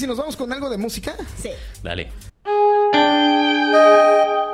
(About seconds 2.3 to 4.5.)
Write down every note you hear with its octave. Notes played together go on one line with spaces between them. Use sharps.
G#4
D4 G#4 G5
D#5